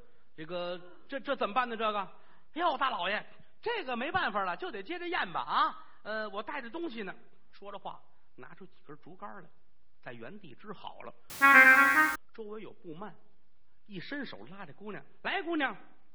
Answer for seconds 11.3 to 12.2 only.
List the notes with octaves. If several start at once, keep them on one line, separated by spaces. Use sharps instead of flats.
C#4
C4
C4
C#4
D#4